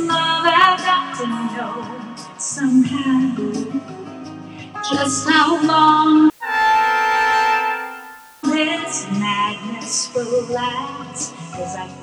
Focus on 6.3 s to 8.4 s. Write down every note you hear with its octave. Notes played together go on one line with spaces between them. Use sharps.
B3 C4 A4 A#4 G5 A5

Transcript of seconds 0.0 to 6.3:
love, I've got to know somehow. Just how long